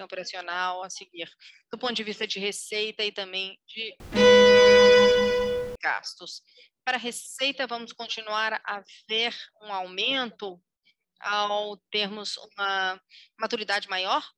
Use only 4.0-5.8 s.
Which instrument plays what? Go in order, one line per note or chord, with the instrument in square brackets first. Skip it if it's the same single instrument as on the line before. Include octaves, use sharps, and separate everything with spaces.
[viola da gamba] G#3 B4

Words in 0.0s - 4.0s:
operacional a seguir, do ponto de vista de receita e também de